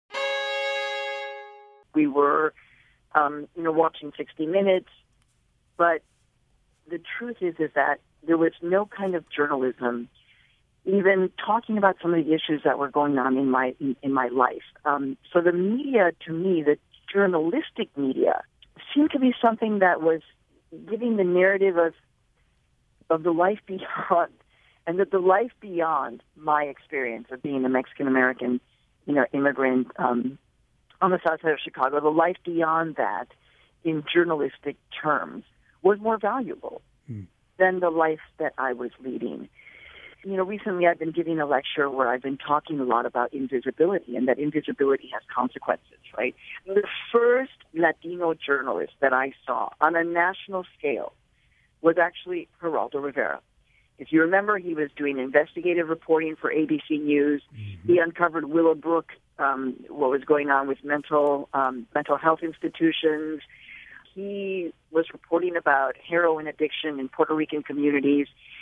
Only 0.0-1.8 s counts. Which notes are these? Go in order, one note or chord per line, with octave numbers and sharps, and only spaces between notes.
G#4 C#5